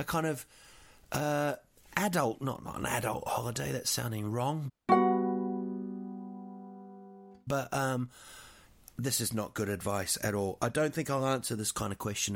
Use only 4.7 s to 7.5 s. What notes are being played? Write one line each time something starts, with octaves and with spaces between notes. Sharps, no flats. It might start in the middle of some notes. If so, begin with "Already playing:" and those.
G3 B3 F#4 F#5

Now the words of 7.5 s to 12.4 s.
but um, this is not good advice at all. I don't think I'll answer this kind of question